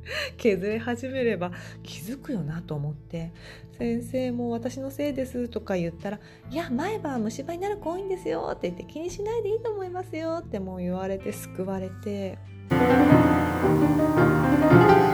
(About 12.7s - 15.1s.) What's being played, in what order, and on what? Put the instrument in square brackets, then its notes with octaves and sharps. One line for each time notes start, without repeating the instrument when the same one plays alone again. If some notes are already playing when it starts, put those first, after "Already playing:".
Already playing: [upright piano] F2 D3 F3 D4
B3
C4
D4
F2 D3 F3 D#4
D#2 D#3 G4
D4
D#4
D#2 D#3 F4
C4
D4
D#4
D2 D3 F3 F4
G#4
G4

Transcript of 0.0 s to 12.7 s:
削れ始めれば気づくよなと思って先生も私のせいですとか言ったらいや前歯虫歯になる子多いんですよって言って気にしないでいいと思いますよってもう言われて救われて